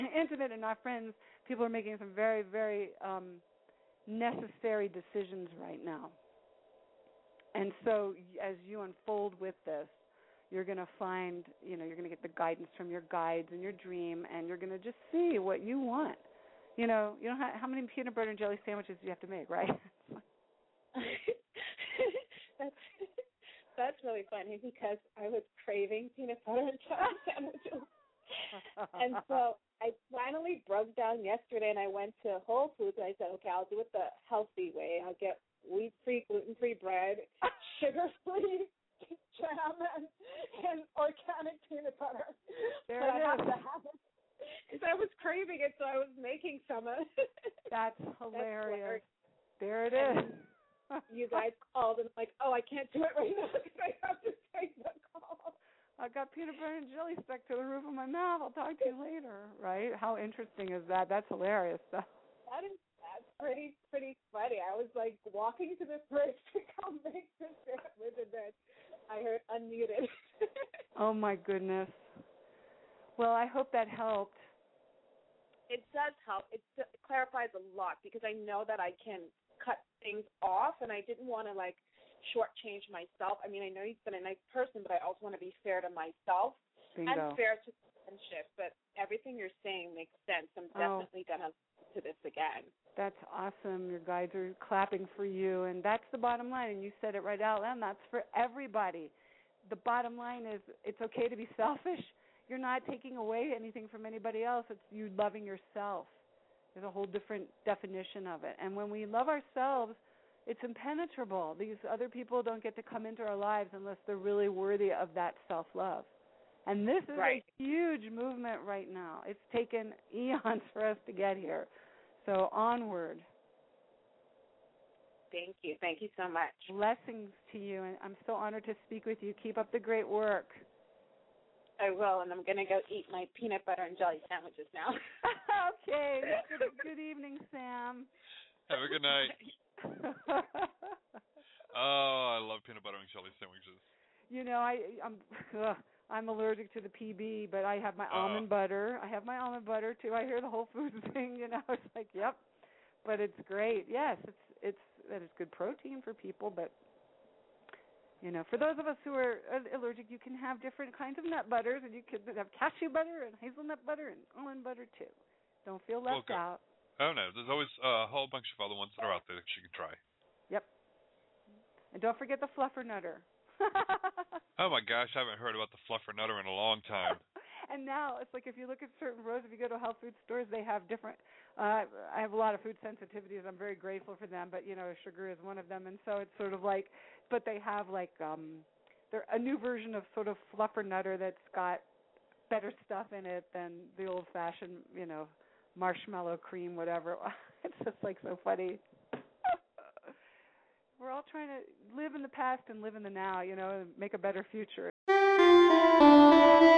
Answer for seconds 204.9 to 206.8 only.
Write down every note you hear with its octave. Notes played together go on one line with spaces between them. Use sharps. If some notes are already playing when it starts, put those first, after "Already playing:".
G4
F4
E4
D4
E4
E4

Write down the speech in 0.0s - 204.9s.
intimate and not friends? People are making some very very um necessary decisions right now. And so as you unfold with this, you're going to find, you know, you're going to get the guidance from your guides and your dream and you're going to just see what you want. You know, you know how, how many peanut butter and jelly sandwiches do you have to make, right? that's that's really funny because I was craving peanut butter and jelly sandwiches, and so I finally broke down yesterday, and I went to Whole Foods, and I said, okay, I'll do it the healthy way. I'll get wheat-free, gluten-free bread, sugar-free jam, and, and organic peanut butter. There but it I have is. to have it because I was craving it, so I was making some. of it. That's hilarious. there it is. you guys called and like, oh, I can't do it right now because I have to take the call. I got peanut butter and jelly stuck to the roof of my mouth. I'll talk to you later. Right? How interesting is that? That's hilarious. That is that's pretty pretty funny. I was like walking to the fridge to come make this sandwich, and then I heard unmuted. Oh my goodness. Well, I hope that helped. it does help. It, it clarifies a lot because I know that I can cut things off, and I didn't want to like shortchange myself. I mean, I know he's been a nice person, but I also want to be fair to myself Bingo. and fair to the friendship. But everything you're saying makes sense. I'm Oh. definitely gonna listen to this again. That's awesome. Your guides are clapping for you, and that's the bottom line. And you said it right out loud. That's for everybody. The bottom line is it's okay to be selfish. You're not taking away anything from anybody else. It's you loving yourself. There's a whole different definition of it. And when we love ourselves, it's impenetrable. These other people don't get to come into our lives unless they're really worthy of that self love. And this is Right. a huge movement right now. It's taken eons for us to get here. So onward. Thank you. Thank you so much. Blessings to you, and I'm so honored to speak with you. Keep up the great work. I will, and I'm gonna go eat my peanut butter and jelly sandwiches now. okay. Good, good evening, Sam. Have a good night. Oh, I love peanut butter and jelly sandwiches. you know, I I'm ugh, I'm allergic to the PB, but I have my Oh. almond butter. I have my almond butter too. I hear the Whole Foods thing, you know. It's like, yep. But it's great. Yes, it's it's that is good protein for people, but you know, for those of us who are uh, allergic, you can have different kinds of nut butters, and you could have cashew butter and hazelnut butter and almond butter too. Don't feel left Okay. out. Oh no, there's always a whole bunch of other ones that are out there that you can try. Yep. And don't forget the Fluffernutter. Oh my gosh, I haven't heard about the Fluffernutter in a long time. and now it's like if you look at certain rows, if you go to health food stores, they have different. Uh, I have a lot of food sensitivities. I'm very grateful for them, but you know, sugar is one of them, and so it's sort of like, but they have like um, they're a new version of sort of Fluffernutter that's got better stuff in it than the old-fashioned, you know, marshmallow cream, whatever. it's just like so funny. We're all trying to live in the past and live in the now, you know, and make a better future.